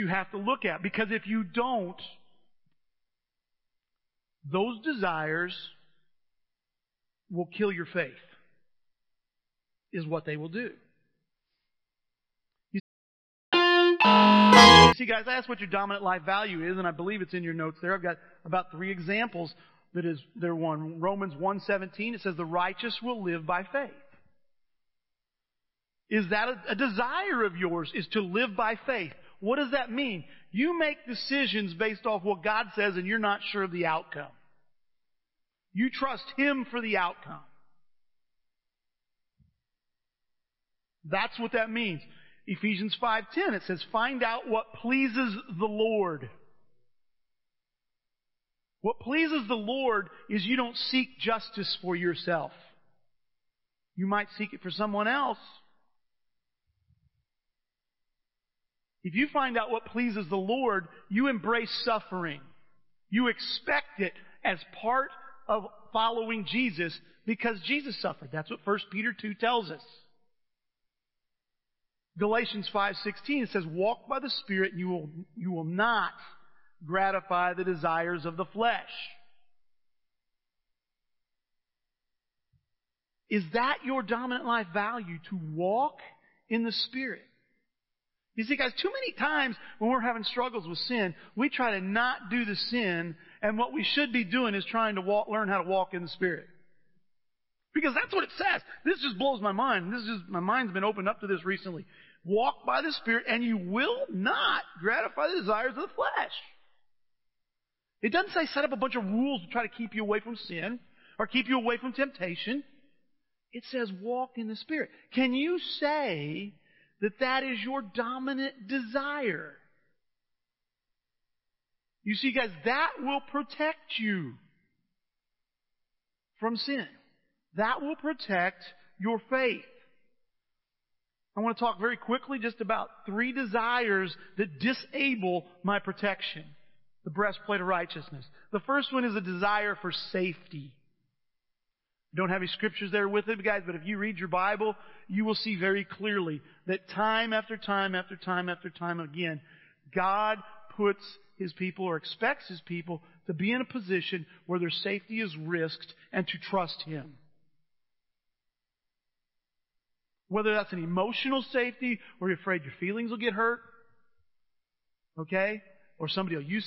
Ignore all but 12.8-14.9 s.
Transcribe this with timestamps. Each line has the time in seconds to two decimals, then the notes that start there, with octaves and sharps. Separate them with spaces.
13.54 F4
14.02 G#3 A5 B5
14.53 E2 A#3 B4 G#5 C6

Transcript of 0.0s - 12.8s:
you have to look at. Because if you don't, those desires will kill your faith. Is what they will do. You